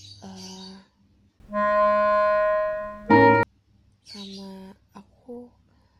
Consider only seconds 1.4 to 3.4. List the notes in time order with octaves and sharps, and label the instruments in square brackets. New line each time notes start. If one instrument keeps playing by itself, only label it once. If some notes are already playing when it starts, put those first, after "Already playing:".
[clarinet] G#3
[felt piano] A2 C#4 A#5 [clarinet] A#4